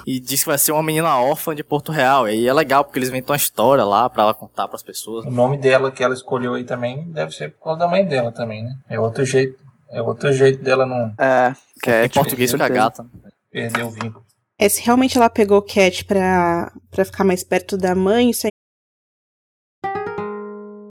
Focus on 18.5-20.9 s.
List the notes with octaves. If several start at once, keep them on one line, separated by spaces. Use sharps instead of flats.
G4
G#4
A#4
G#3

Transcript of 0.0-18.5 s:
E diz que vai ser uma menina órfã de Porto Real. E aí é legal, porque eles inventam uma história lá para ela contar para as pessoas. O nome dela que ela escolheu aí também deve ser por causa da mãe dela também, né? É outro jeito. É outro jeito dela não. É, que é em português fica Gata. Perder o vínculo. É, se realmente ela pegou Cat pra, pra ficar mais perto da mãe, isso é